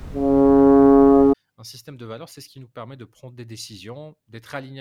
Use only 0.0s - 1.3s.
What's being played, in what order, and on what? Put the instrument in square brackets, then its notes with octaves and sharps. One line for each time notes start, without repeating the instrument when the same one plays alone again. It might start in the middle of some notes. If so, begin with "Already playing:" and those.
[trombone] C#3